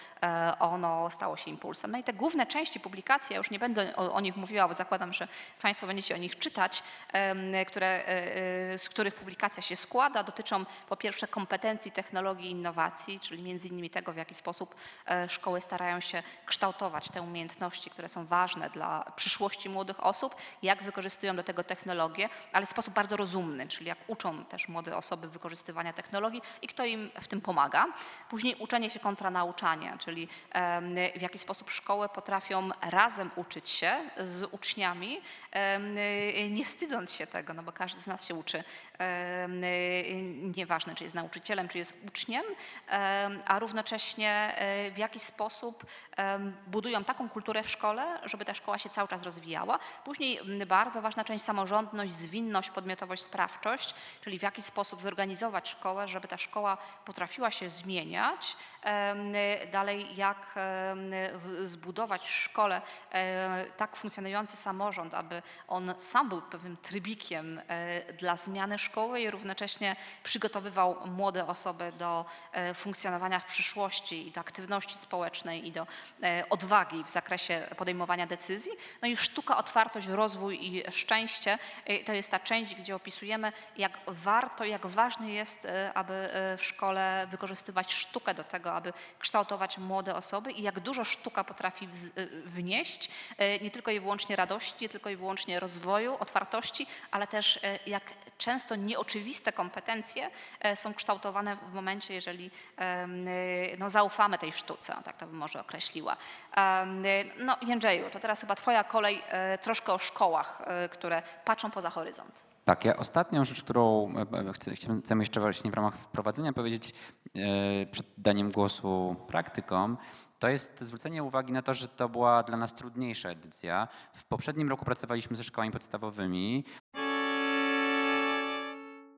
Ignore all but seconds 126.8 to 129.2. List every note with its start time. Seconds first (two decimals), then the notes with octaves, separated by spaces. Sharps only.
126.96 C#4 F#4 A4 D5 G#5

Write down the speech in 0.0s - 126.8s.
e, ono stało się impulsem. No i te główne części publikacji, ja już nie będę o, o nich mówiła, bo zakładam, że Państwo będziecie o nich czytać, które, z których publikacja się składa, dotyczą po pierwsze kompetencji, technologii innowacji, czyli między innymi tego, w jaki sposób szkoły starają się kształtować te umiejętności, które są ważne dla przyszłości młodych osób, jak wykorzystują do tego technologie, ale w sposób bardzo rozumny, czyli jak uczą też młode osoby wykorzystywania technologii i kto im w tym pomaga. Później uczenie się kontra nauczanie, czyli w jaki sposób szkoły potrafią razem uczyć się z uczniami, nie wstydząc się tego, no bo każdy z nas się uczy, nieważne czy jest nauczycielem, czy jest uczniem, em, a równocześnie e, w jaki sposób budują taką kulturę w szkole, żeby ta szkoła się cały czas rozwijała. Później m, bardzo ważna część samorządność, zwinność, podmiotowość, sprawczość, czyli w jaki sposób zorganizować szkołę, żeby ta szkoła potrafiła się zmieniać. Dalej, jak zbudować w szkole e, tak funkcjonujący samorząd, aby on sam był pewnym trybikiem e, dla zmiany szkoły i równocześnie przygotowywał młode osoby do e, funkcjonowania w przyszłości i do aktywności społecznej i do odwagi w zakresie podejmowania decyzji. No i sztuka, otwartość, rozwój i szczęście e, to jest ta część, gdzie opisujemy, jak warto, jak ważne jest, e, aby e, w szkole wykorzystywać sztukę do tego, aby kształtować młode osoby i jak dużo sztuka potrafi wnieść, nie tylko i wyłącznie radości, nie tylko i wyłącznie rozwoju, otwartości, ale też jak często nieoczywiste kompetencje są kształtowane w momencie, jeżeli no, zaufamy tej sztuce, tak to bym może określiła. No Jędrzeju, to teraz chyba twoja kolej e, troszkę o szkołach, e, które patrzą poza horyzont. Tak, ja ostatnią rzecz, którą e, chcemy jeszcze właśnie w ramach wprowadzenia powiedzieć przed daniem głosu praktykom, to jest zwrócenie uwagi na to, że to była dla nas trudniejsza edycja. W poprzednim roku pracowaliśmy ze szkołami podstawowymi.